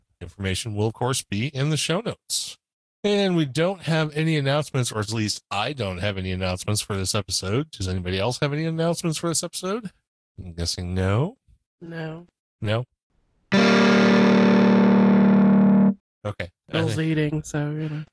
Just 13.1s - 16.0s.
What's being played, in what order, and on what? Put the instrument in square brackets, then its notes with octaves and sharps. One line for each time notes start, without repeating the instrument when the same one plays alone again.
[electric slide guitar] G3 A#3